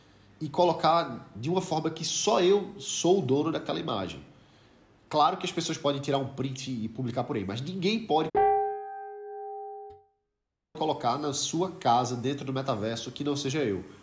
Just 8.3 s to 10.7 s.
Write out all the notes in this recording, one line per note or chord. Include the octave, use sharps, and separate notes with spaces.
G#4 G5